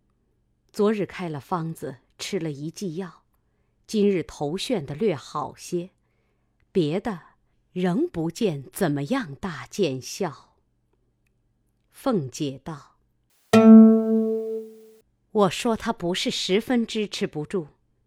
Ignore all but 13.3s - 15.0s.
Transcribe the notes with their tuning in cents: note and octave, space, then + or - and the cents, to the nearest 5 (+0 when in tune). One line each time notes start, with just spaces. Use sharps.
A3 +15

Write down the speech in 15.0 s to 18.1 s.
：“我说他不是十分支持不住，